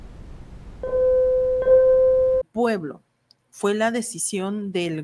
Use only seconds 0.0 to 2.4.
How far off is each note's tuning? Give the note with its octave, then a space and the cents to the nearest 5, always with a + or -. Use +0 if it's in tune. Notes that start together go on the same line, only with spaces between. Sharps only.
C5 -40
C5 -20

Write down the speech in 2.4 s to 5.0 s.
pueblo, fue la decisión del